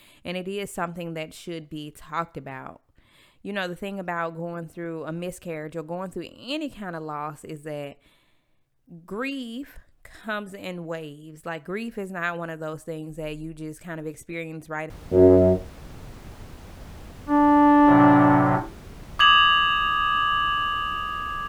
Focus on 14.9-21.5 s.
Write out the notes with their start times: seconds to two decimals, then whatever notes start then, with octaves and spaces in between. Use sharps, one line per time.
15.12 F#2
17.29 D4
17.87 A2 C3 F#3
19.19 D6 D#6 G#6 F7 F#7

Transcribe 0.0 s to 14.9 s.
and it is something that should be talked about. You know, the thing about going through a miscarriage or going through any kind of loss is that grief comes in waves. Like grief is not one of those things that you just kind of experience right